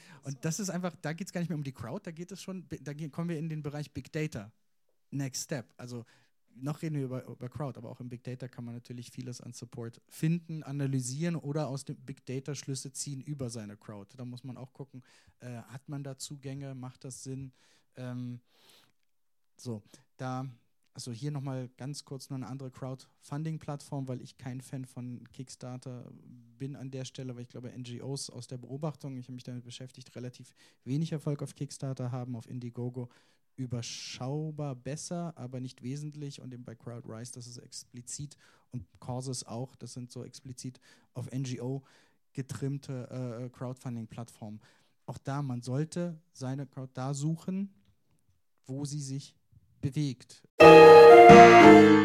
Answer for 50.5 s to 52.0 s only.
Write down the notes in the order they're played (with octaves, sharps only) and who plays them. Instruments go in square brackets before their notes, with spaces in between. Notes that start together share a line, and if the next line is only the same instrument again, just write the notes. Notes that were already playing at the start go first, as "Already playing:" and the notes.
[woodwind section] D2 G2 G#5 [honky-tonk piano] E3 D#5 E7 [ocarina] A#4
[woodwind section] F4 F5
[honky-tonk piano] A#1 A#2
[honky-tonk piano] G#2 D#3 A4 [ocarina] D#4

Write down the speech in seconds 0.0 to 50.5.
und das ist einfach, da geht es gar nicht mehr um die Crowd, da geht es schon, da kommen wir in den Bereich Big Data. Next Step. Also noch reden wir über, über Crowd, aber auch im Big Data kann man natürlich vieles an Support finden, analysieren oder aus dem Big Data Schlüsse ziehen über seine Crowd. Da muss man auch gucken, äh, hat man da Zugänge, macht das Sinn? Ähm, so, da, also hier nochmal ganz kurz noch eine andere Crowdfunding-Plattform, weil ich kein Fan von Kickstarter bin an der Stelle, weil ich glaube, NGOs aus der Beobachtung, ich habe mich damit beschäftigt, relativ wenig Erfolg auf Kickstarter haben, auf Indiegogo überschaubar besser, aber nicht wesentlich. Und eben bei CrowdRise, das ist explizit und Causes auch, das sind so explizit auf NGO getrimmte äh, äh, Crowdfunding-Plattformen. Auch da, man sollte seine Crowd da suchen, wo sie sich bewegt.